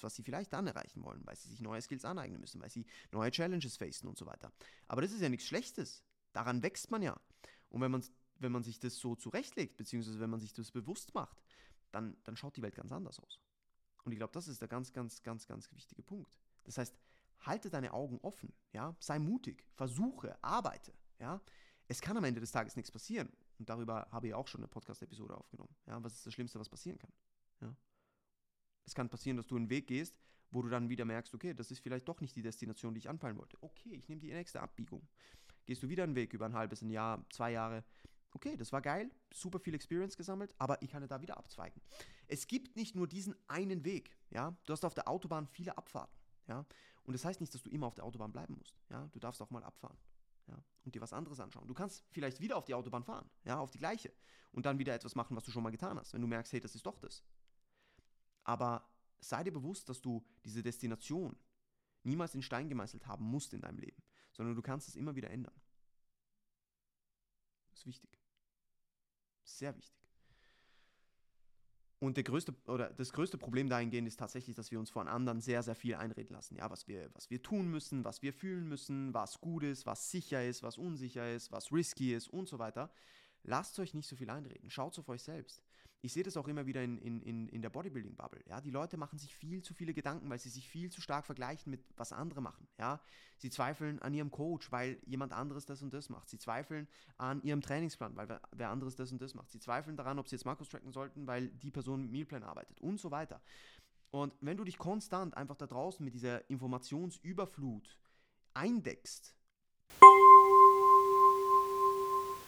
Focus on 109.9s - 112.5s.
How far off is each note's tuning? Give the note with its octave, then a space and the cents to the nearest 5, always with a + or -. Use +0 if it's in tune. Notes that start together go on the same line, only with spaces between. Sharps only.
G4 +0 C6 +0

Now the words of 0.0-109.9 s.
was sie vielleicht dann erreichen wollen. Weil sie sich neue Skills aneignen müssen. Weil sie neue Challenges facen und so weiter. Aber das ist ja nichts Schlechtes. Daran wächst man ja. Und wenn man, wenn man sich das so zurechtlegt, beziehungsweise wenn man sich das bewusst macht, dann, dann schaut die Welt ganz anders aus. Und ich glaube, das ist der ganz, ganz, ganz, ganz wichtige Punkt. Das heißt, halte deine Augen offen, ja, sei mutig, versuche, arbeite, ja. Es kann am Ende des Tages nichts passieren. Und darüber habe ich auch schon eine Podcast-Episode aufgenommen. Ja, was ist das Schlimmste, was passieren kann? Ja. Es kann passieren, dass du einen Weg gehst, wo du dann wieder merkst, okay, das ist vielleicht doch nicht die Destination, die ich anpeilen wollte. Okay, ich nehme die nächste Abbiegung. Gehst du wieder einen Weg über ein halbes, ein Jahr, zwei Jahre. Okay, das war geil, super viel Experience gesammelt, aber ich kann ja da wieder abzweigen. Es gibt nicht nur diesen einen Weg, ja. Du hast auf der Autobahn viele Abfahrten, ja. Und das heißt nicht, dass du immer auf der Autobahn bleiben musst, ja. Du darfst auch mal abfahren, ja. Und dir was anderes anschauen. Du kannst vielleicht wieder auf die Autobahn fahren, ja, auf die gleiche. Und dann wieder etwas machen, was du schon mal getan hast, wenn du merkst, hey, das ist doch das. Aber sei dir bewusst, dass du diese Destination niemals in Stein gemeißelt haben musst in deinem Leben, sondern du kannst es immer wieder ändern. Das ist wichtig. Sehr wichtig. Und der größte, oder das größte Problem dahingehend ist tatsächlich, dass wir uns von anderen sehr, sehr viel einreden lassen. Ja, was wir, was wir tun müssen, was wir fühlen müssen, was gut ist, was sicher ist, was unsicher ist, was risky ist und so weiter. Lasst euch nicht so viel einreden. Schaut auf euch selbst. Ich sehe das auch immer wieder in, in, in der Bodybuilding-Bubble. Ja? Die Leute machen sich viel zu viele Gedanken, weil sie sich viel zu stark vergleichen mit was andere machen. Ja? Sie zweifeln an ihrem Coach, weil jemand anderes das und das macht. Sie zweifeln an ihrem Trainingsplan, weil wer, wer anderes das und das macht. Sie zweifeln daran, ob sie jetzt Makros tracken sollten, weil die Person mit Mealplan arbeitet und so weiter. Und wenn du dich konstant einfach da draußen mit dieser Informationsüberflut eindeckst,